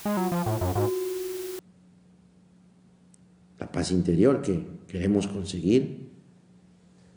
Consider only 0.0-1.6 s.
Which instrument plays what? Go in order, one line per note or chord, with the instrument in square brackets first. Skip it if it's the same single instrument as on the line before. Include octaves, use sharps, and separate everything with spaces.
[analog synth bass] G#3
[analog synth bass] F#3 [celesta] F4
[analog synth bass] F3
A2
F#2
[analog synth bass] G#2 [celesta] F#4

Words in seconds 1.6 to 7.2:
La paz interior que queremos conseguir